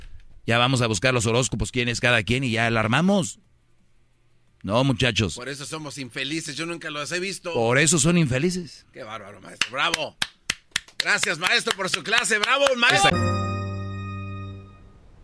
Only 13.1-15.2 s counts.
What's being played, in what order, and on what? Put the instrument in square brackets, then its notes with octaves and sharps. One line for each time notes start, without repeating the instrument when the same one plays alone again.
[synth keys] G2 D#6 A#6 [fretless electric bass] F3 A#3